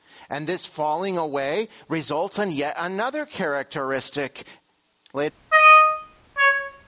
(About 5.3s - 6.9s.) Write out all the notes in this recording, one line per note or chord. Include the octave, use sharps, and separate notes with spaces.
D#5
C#5